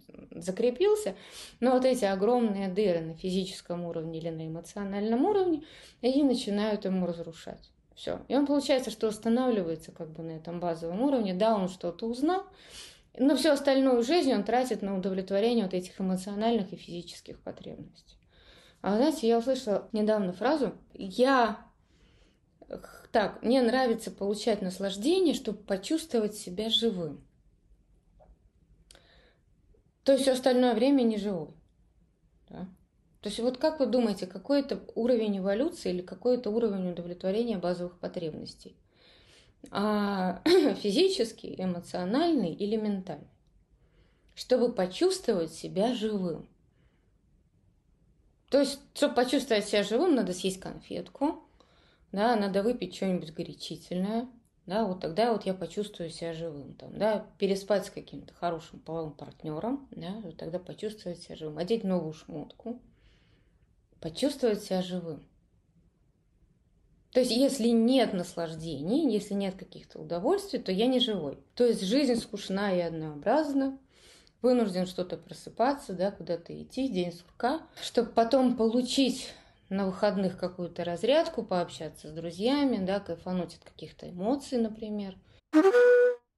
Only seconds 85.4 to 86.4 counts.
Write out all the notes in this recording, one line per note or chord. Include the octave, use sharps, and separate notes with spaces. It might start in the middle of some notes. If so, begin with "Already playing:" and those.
D#4
G4
B4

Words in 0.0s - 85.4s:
закрепился, но вот эти огромные дыры на физическом уровне или на эмоциональном уровне, они начинают ему разрушать. Все. И он получается, что останавливается как бы на этом базовом уровне. Да, он что-то узнал, но всю остальную жизнь он тратит на удовлетворение вот этих эмоциональных и физических потребностей. А знаете, я услышала недавно фразу «Я так, мне нравится получать наслаждение, чтобы почувствовать себя живым. То есть все остальное время не живой. Да? То есть вот как вы думаете, какой это уровень эволюции или какой это уровень удовлетворения базовых потребностей? А физический, эмоциональный или ментальный, чтобы почувствовать себя живым. То есть, чтобы почувствовать себя живым, надо съесть конфетку, да, надо выпить что-нибудь горячительное, да, вот тогда вот я почувствую себя живым, там, да, переспать с каким-то хорошим половым партнером, да, вот тогда почувствовать себя живым, одеть новую шмотку, почувствовать себя живым. То есть, если нет наслаждений, если нет каких-то удовольствий, то я не живой. То есть, жизнь скучна и однообразна, вынужден что-то просыпаться, да, куда-то идти, день сурка, чтобы потом получить на выходных какую-то разрядку, пообщаться с друзьями, да, кайфануть от каких-то эмоций, например.